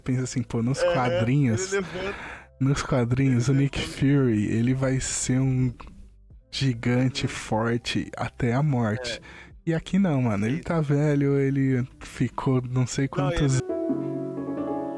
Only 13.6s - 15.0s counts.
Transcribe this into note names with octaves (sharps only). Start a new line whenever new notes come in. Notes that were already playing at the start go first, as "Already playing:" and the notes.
Already playing: F#3 F#4
E4
C#3 F#3
C#4
C#4
D4
G#4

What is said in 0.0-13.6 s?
pensa assim, pô, nos é, quadrinhos. Nos quadrinhos, ele o Nick Fury, ele vai ser um gigante forte até a morte. É. E aqui não, mano. Ele tá velho, ele ficou não sei quantos